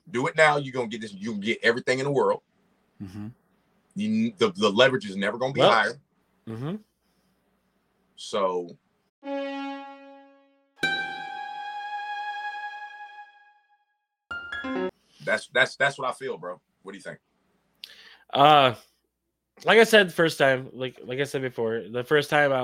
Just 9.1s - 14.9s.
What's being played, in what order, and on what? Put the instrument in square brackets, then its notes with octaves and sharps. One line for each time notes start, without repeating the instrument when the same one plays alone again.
[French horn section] C#4
[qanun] G5 [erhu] G#5
[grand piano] F6
G#6
C4
F#3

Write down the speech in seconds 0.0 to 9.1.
Do it now. You're gonna get this. You get everything in the world. Mm-hmm. You, the the leverage is never going to be Well- higher. Mm-hmm. So